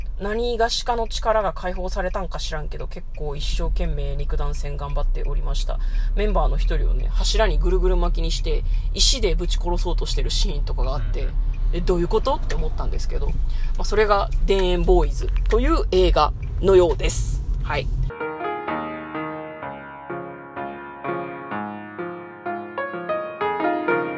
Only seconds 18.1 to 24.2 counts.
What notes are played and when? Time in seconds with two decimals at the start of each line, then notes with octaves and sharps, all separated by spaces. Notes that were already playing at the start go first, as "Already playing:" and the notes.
Already playing: D#2 A#4
18.20 D#3 A#4
18.40 F4
18.44 G#4
18.68 D#2 D#4
19.14 D#3
19.62 C#2
20.09 C#3 F3
20.56 C#2 F4
21.04 C#3 F3
21.51 G#2
21.99 F3
22.46 G#2 F4
22.78 C#5
22.93 F3
23.09 D#5
23.41 F2 G#4
23.60 D#4
23.64 F4
23.88 C#3 F3 A#4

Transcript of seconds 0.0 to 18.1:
何がしかの力が解放されたんか知らんけど、結構一生懸命肉弾戦頑張っておりました。メンバーの一人をね、柱にぐるぐる巻きにして、石でぶち殺そうとしてるシーンとかがあって、うんえ、どういうこと？って思ったんですけど、まあ、それが、田園ボーイズという映画のようです。はい。